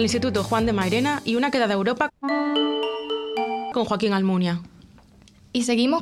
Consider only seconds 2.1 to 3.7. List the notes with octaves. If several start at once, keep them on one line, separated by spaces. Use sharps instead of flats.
C#4
D4 E5
A4
A#5
A4
A#3 G5